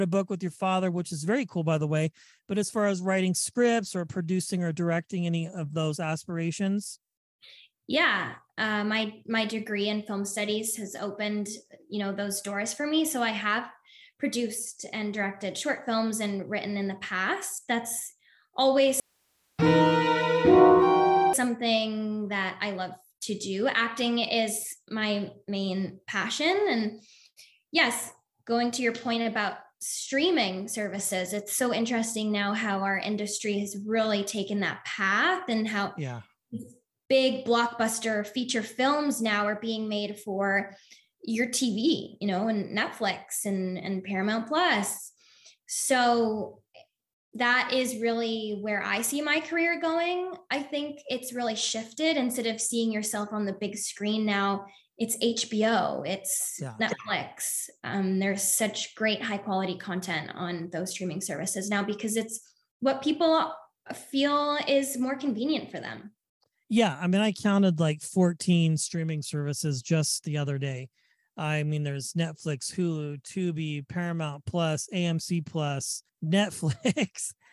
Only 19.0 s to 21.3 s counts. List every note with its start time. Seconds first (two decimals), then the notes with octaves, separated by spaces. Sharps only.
19.59 E3 D#4 A#4 B4
20.45 D#4 F4 F#4
20.79 G5